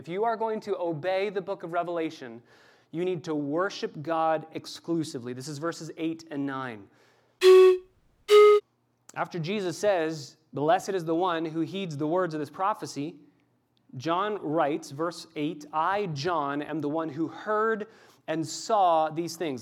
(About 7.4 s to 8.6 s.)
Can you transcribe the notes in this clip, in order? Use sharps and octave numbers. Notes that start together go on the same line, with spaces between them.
F#4
G#4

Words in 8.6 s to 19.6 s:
After Jesus says, Blessed is the one who heeds the words of this prophecy, John writes, verse 8, I, John, am the one who heard and saw these things.